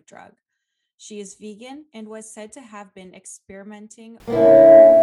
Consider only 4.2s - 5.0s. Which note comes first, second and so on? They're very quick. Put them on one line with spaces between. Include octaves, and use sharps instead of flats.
A#3 B3 E4 D3 C#4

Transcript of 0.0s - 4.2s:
drug. She is vegan and was said to have been experimenting